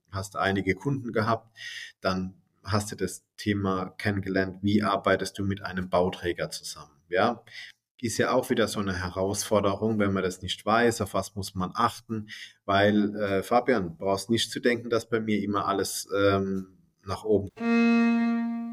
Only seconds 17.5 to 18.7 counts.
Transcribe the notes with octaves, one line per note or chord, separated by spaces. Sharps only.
A#3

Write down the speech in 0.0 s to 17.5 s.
hast du einige Kunden gehabt, dann hast du das Thema kennengelernt, wie arbeitest du mit einem Bauträger zusammen. Ja, ist ja auch wieder so eine Herausforderung, wenn man das nicht weiß, auf was muss man achten, weil äh, Fabian, brauchst nicht zu denken, dass bei mir immer alles ähm, nach oben